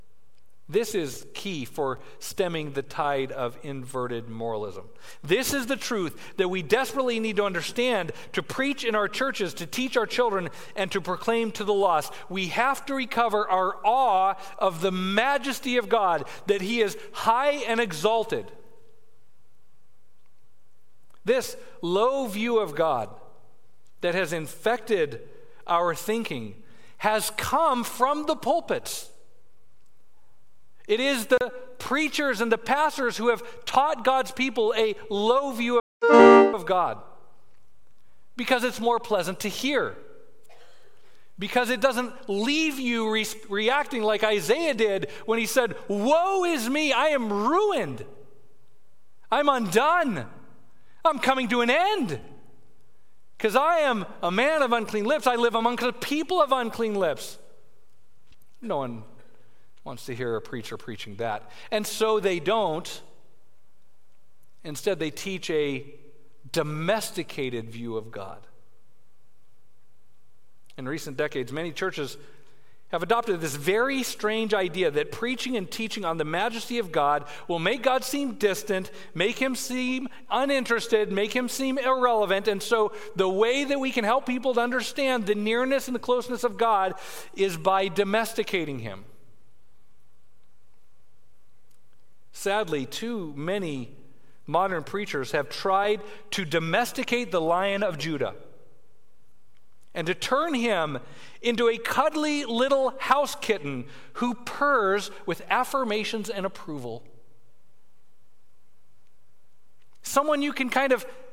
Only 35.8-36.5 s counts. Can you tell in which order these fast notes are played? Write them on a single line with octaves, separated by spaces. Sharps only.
A#4 D4 A#3 G4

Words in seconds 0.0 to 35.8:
This is key for stemming the tide of inverted moralism. This is the truth that we desperately need to understand to preach in our churches, to teach our children, and to proclaim to the lost. We have to recover our awe of the majesty of God, that He is high and exalted. This low view of God that has infected our thinking has come from the pulpits. It is the preachers and the pastors who have taught God's people a low view